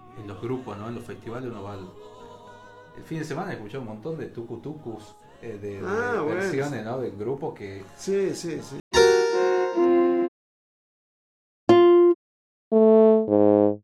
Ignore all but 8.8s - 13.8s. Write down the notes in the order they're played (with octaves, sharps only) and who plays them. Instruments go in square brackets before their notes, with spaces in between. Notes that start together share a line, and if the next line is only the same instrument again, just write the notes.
[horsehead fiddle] F#4 G4 [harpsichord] A#4 A5 A#5
[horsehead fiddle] F#4 C5
C4 F4
[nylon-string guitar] F4
[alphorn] A3
G#2